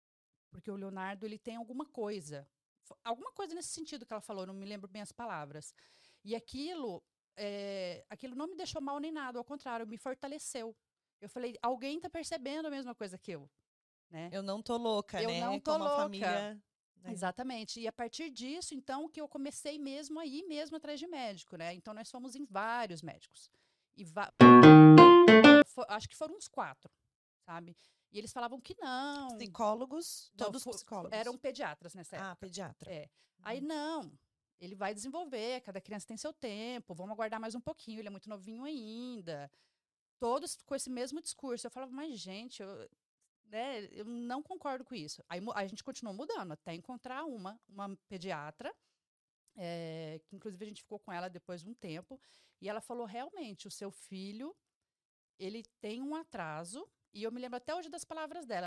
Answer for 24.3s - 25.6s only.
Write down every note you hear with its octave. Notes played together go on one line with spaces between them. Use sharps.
B2
D#3
F4
A3
D4